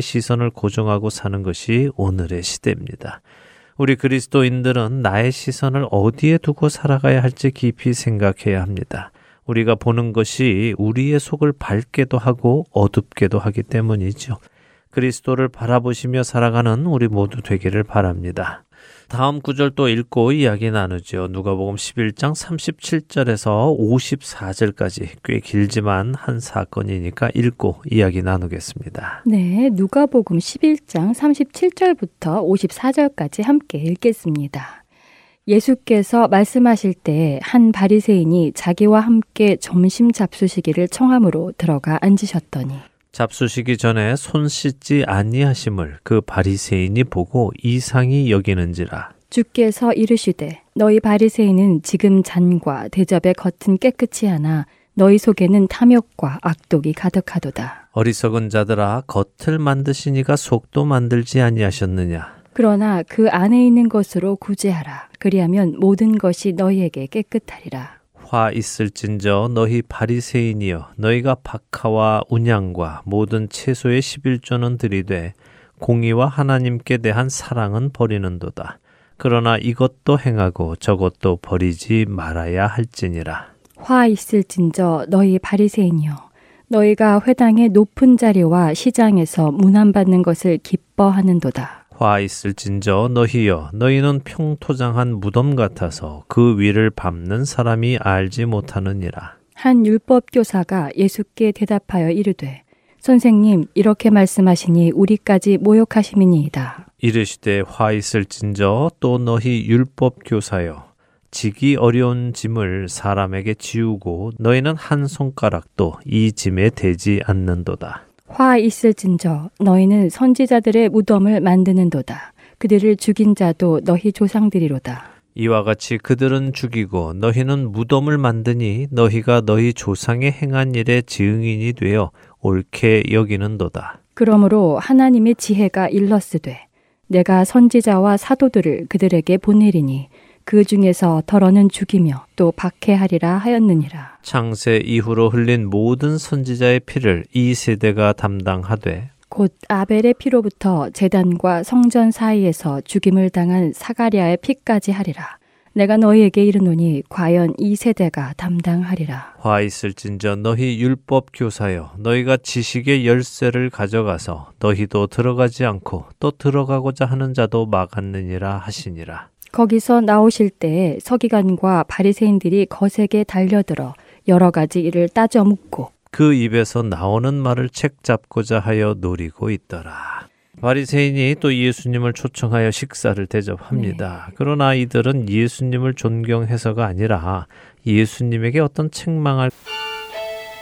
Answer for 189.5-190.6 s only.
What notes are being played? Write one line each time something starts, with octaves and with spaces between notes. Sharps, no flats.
A4 D6 F6 F#6
A4 E5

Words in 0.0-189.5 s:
시선을 고정하고 사는 것이 오늘의 시대입니다. 우리 그리스도인들은 나의 시선을 어디에 두고 살아가야 할지 깊이 생각해야 합니다. 우리가 보는 것이 우리의 속을 밝게도 하고 어둡게도 하기 때문이죠. 그리스도를 바라보시며 살아가는 우리 모두 되기를 바랍니다. 다음 구절 또 읽고 이야기 나누죠. 누가복음 11장 37절에서 54절까지 꽤 길지만 한 사건이니까 읽고 이야기 나누겠습니다. 네, 누가복음 11장 37절부터 54절까지 함께 읽겠습니다. 예수께서 말씀하실 때한 바리새인이 자기와 함께 점심 잡수시기를 청함으로 들어가 앉으셨더니 잡수시기 전에 손 씻지 아니하심을 그 바리새인이 보고 이상히 여기는지라 주께서 이르시되 너희 바리새인은 지금 잔과 대접의 겉은 깨끗이 하나 너희 속에는 탐욕과 악독이 가득하도다. 어리석은 자들아 겉을 만드시니가 속도 만들지 아니하셨느냐 그러나 그 안에 있는 것으로 구제하라. 그리하면 모든 것이 너희에게 깨끗하리라. 화 있을진저 너희 바리새인이여 너희가 박하와 운양과 모든 채소의 11조는 들이되 공의와 하나님께 대한 사랑은 버리는도다. 그러나 이것도 행하고 저것도 버리지 말아야 할지니라. 화 있을진저 너희 바리새인이여 너희가 회당의 높은 자리와 시장에서 문안받는 것을 기뻐하는도다. 화 있을진저 너희여 너희는 평토장한 무덤 같아서 그 위를 밟는 사람이 알지 못하느니라. 한 율법 교사가 예수께 대답하여 이르되 선생님 이렇게 말씀하시니 우리까지 모욕하심이니이다. 이르시되 화 있을진저 또 너희 율법 교사여 지기 어려운 짐을 사람에게 지우고 너희는 한 손가락도 이 짐에 대지 않는도다. 화 있을진저 너희는 선지자들의 무덤을 만드는도다. 그들을 죽인 자도 너희 조상들이로다. 이와 같이 그들은 죽이고 너희는 무덤을 만드니 너희가 너희 조상의 행한 일의 증인이 되어 옳게 여기는도다. 그러므로 하나님의 지혜가 일렀으되 내가 선지자와 사도들을 그들에게 보내리니 그 중에서 덜어는 죽이며 또 박해하리라 하였느니라. 창세 이후로 흘린 모든 선지자의 피를 이 세대가 담당하되 곧 아벨의 피로부터 제단과 성전 사이에서 죽임을 당한 사가랴의 피까지 하리라. 내가 너희에게 이르노니 과연 이 세대가 담당하리라. 화 있을진저 너희 율법 교사여 너희가 지식의 열쇠를 가져가서 너희도 들어가지 않고 또 들어가고자 하는 자도 막았느니라 하시니라. 거기서 나오실 때에 서기관과 바리새인들이 거세게 달려들어 여러 가지 일을 따져 묻고 그 입에서 나오는 말을 책 잡고자 하여 노리고 있더라. 바리새인이 또 예수님을 초청하여 식사를 대접합니다. 그러나 이들은 예수님을 존경해서가 아니라 예수님에게 어떤 책망할